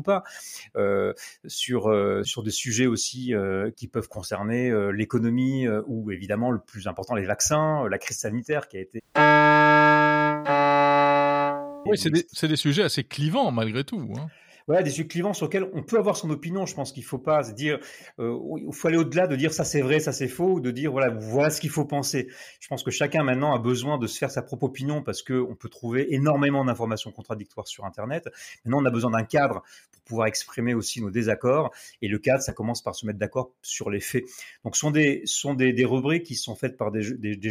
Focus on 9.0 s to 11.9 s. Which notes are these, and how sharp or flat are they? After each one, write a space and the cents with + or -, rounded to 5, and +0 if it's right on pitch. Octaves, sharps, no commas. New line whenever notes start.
D3 +35
D3 -40